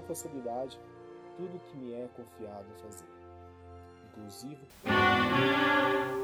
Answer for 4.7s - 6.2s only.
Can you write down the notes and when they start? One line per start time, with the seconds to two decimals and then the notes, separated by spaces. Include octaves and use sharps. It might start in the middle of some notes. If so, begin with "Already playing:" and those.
4.85 E2 G#2 C4 D4 F#4
5.29 C3 C#4 D4